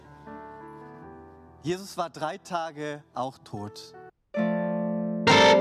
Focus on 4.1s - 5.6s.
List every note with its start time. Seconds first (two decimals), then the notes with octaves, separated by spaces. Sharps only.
4.34 F3 A3 D5
5.27 G3 C4 A4 A#4 C5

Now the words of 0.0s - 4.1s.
Jesus war drei Tage auch tot